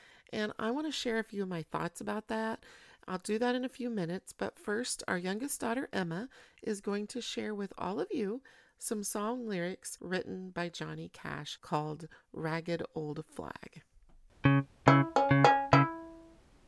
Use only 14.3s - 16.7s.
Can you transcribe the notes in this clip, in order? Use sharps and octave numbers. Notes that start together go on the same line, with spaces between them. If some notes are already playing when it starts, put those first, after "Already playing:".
C#3
C#3 E4
C#4
C#3
C#4
C#3 E4